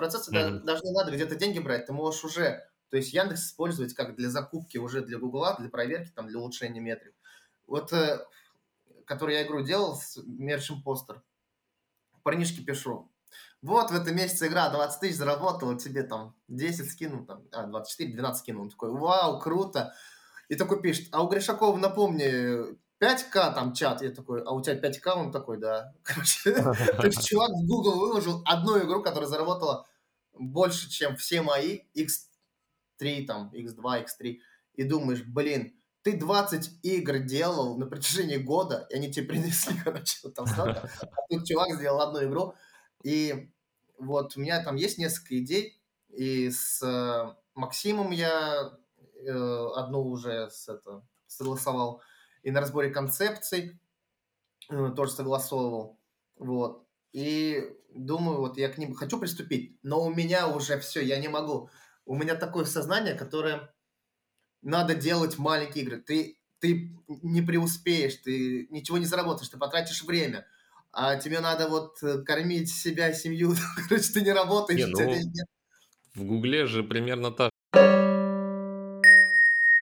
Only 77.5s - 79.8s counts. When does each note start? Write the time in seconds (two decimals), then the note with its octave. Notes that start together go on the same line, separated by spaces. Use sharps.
77.74 G3 C#5
79.04 A#6